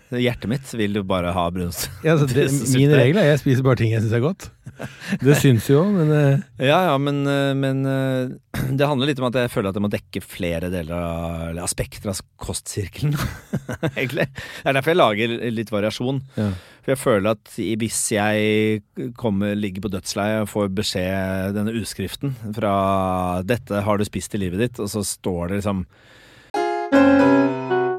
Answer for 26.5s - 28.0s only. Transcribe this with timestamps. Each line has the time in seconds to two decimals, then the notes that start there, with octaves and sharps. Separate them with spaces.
26.54 F4 G#4
26.92 F#1 C4 C#4 C5
27.19 C3 B4
27.70 F#4